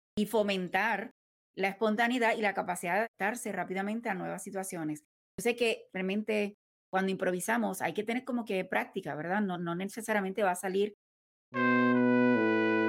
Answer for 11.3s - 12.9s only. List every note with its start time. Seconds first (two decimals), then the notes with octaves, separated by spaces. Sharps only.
11.55 B2 C5
11.95 B4
12.35 A2